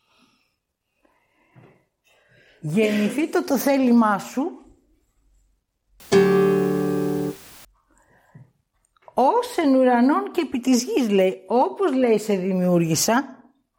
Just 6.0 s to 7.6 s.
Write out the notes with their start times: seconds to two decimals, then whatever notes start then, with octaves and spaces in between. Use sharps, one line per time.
6.12 D2 D3 F#3 G4